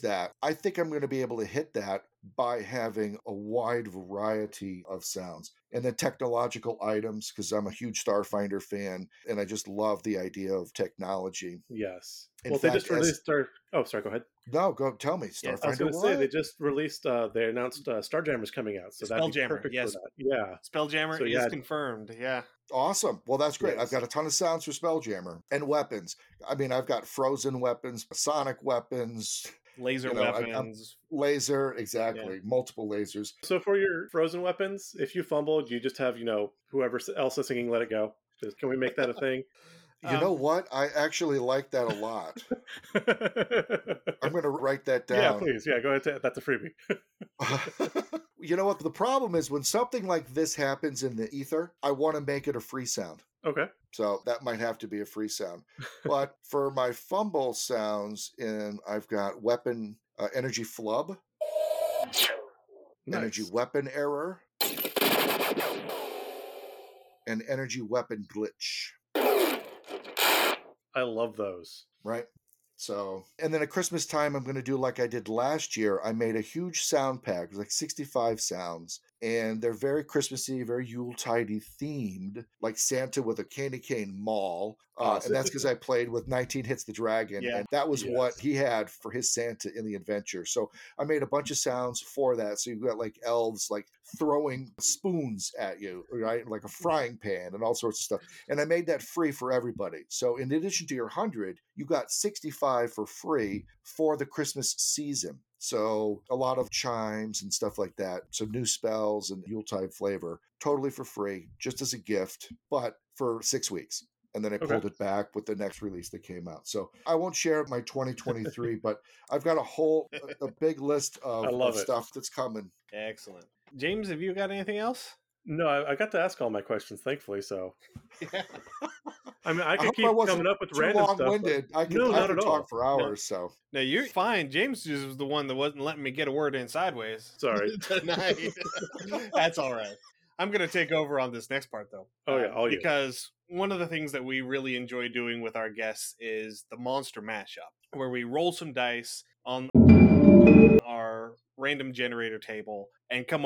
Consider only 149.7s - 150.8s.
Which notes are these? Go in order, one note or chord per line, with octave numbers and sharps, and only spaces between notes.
F#1 D2
F#3 G#3 D7
G#3 D4
F3 G3
D2 D#4 A4 D#7
G4 A4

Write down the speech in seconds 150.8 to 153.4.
our random generator table and come